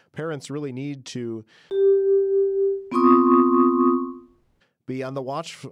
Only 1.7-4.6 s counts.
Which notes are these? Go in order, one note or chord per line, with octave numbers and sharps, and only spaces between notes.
G4
B3 C4 F4 C6 C#6 D#6